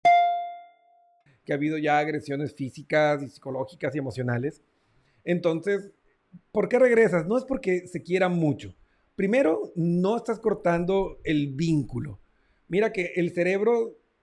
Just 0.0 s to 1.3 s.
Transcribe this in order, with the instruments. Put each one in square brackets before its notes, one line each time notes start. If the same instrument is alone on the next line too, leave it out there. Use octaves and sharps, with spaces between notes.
[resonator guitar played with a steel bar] F5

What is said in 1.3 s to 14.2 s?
que ha habido ya agresiones físicas y psicológicas y emocionales. Entonces, ¿por qué regresas? No es porque se quieran mucho. Primero, no estás cortando el vínculo. Mira que el cerebro